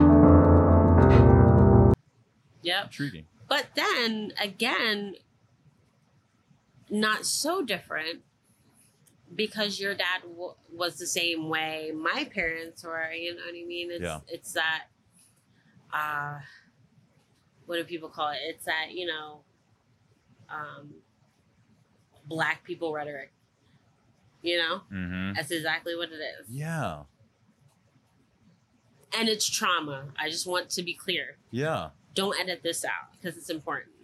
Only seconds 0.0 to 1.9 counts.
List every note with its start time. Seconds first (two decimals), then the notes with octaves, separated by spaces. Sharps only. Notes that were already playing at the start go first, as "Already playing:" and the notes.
Already playing: E2 D3 D4
0.09 A3
0.23 F2
0.38 D4
0.53 D3
0.68 A3
0.84 F2
0.98 C2
1.13 A#2
1.28 G3
1.43 C2
1.57 C2
1.73 A#2